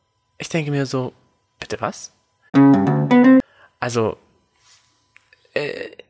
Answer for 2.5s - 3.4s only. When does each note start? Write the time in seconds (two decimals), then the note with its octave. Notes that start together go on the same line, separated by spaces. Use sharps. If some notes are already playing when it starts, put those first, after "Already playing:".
2.55 C#3
2.73 G2
2.87 D2
3.11 B3
3.24 C4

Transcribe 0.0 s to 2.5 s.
Ich denke mir so, bitte was?